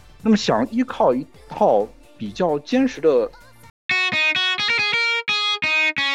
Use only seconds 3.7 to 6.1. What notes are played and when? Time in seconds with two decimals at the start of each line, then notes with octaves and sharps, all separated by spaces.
3.91 F#4
4.13 D#4
4.36 F#4
4.59 G#4
4.70 A#4
4.79 G#4
4.94 A#4
5.29 G#4
5.64 D#4
5.98 C#4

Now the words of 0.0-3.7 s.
那么，想依靠一套比较坚实的